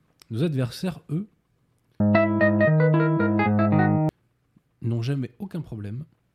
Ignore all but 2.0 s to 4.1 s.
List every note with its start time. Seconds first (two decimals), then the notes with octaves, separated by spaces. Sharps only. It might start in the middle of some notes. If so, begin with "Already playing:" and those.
Already playing: G#2
2.15 E4 E5
2.41 G#2 D#5
2.61 D#5
2.67 D#3
2.80 B4
2.94 E4
3.00 A#4
3.19 G#2 A#4
3.39 G#4
3.46 G#2
3.59 E4
3.72 D#3
3.79 F#4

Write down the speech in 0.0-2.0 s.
Nos adversaires, eux,